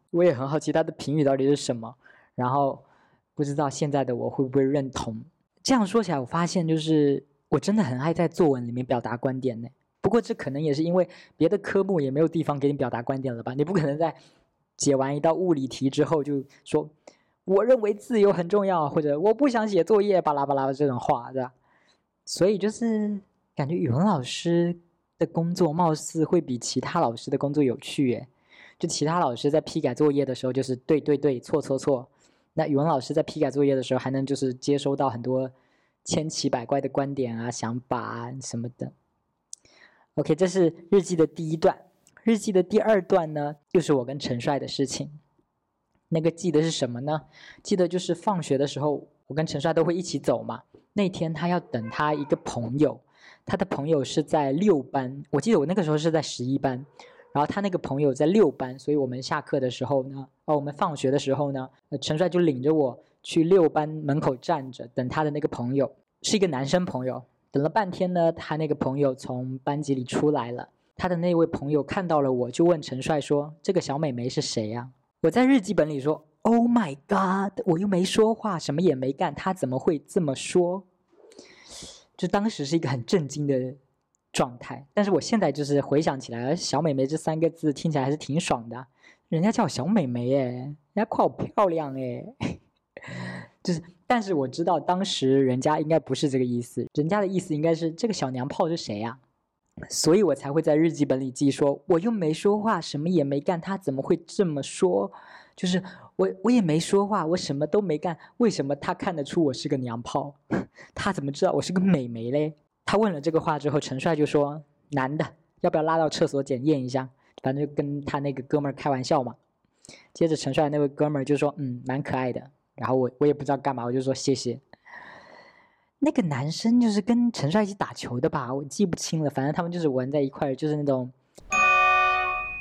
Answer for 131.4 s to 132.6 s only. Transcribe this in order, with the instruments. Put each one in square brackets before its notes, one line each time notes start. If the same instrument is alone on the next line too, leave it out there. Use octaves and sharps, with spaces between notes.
[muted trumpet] F#4 [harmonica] D#5 D6 [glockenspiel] D#7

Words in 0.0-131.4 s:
我也很好奇他的评语到底是什么，然后不知道现在的我会不会认同。这样说起来，我发现就是我真的很爱在作文里面表达观点呢。不过这可能也是因为别的科目也没有地方给你表达观点了吧？你不可能在解完一道物理题之后就说我认为自由很重要，或者我不想写作业，巴拉巴拉的这种话，对吧？所以就是感觉语文老师。的工作貌似会比其他老师的工作有趣耶，就其他老师在批改作业的时候，就是对对对，错错错。那语文老师在批改作业的时候，还能就是接收到很多千奇百怪的观点啊、想法啊什么的。OK，这是日记的第一段。日记的第二段呢，就是我跟陈帅的事情。那个记得是什么呢？记得就是放学的时候，我跟陈帅都会一起走嘛。那天他要等他一个朋友，他的朋友是在六班，我记得我那个时候是在十一班，然后他那个朋友在六班，所以我们下课的时候呢，哦，我们放学的时候呢，陈帅就领着我去六班门口站着等他的那个朋友，是一个男生朋友。等了半天呢，他那个朋友从班级里出来了，他的那位朋友看到了我，就问陈帅说：“这个小美眉是谁呀？” 我在日记本里说：“Oh my god！” 我又没说话，什么也没干，他怎么会这么说？就当时是一个很震惊的状态。但是我现在就是回想起来，“小美眉”这三个字听起来还是挺爽的。人家叫小美眉，哎，人家夸我漂亮，哎。就是，但是我知道当时人家应该不是这个意思，人家的意思应该是这个小娘炮是谁呀？所以我才会在日记本里记说，我又没说话，什么也没干，他怎么会这么说？就是我我也没说话，我什么都没干，为什么他看得出我是个娘炮？他怎么知道我是个美眉嘞？他问了这个话之后，陈帅就说：“男的，要不要拉到厕所检验一下？”反正就跟他那个哥们儿开玩笑嘛。接着陈帅那位哥们儿就说：“嗯，蛮可爱的。”然后我我也不知道干嘛，我就说谢谢。那个男生就是跟陈帅一起打球的吧，我记不清了。反正他们就是玩在一块儿，就是那种